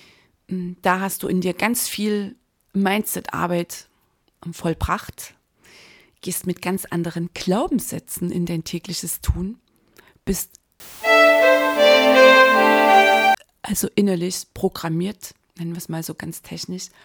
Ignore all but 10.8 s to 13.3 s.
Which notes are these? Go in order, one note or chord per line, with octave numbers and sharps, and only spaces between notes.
D4 A4 E5
C5
A3 C4 G4 D5
C5
A3 D4 G4
G5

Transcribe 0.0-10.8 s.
Mm, da hast du in dir ganz viel Mindset-Arbeit vollbracht, gehst mit ganz anderen Glaubenssätzen in dein tägliches Tun, bist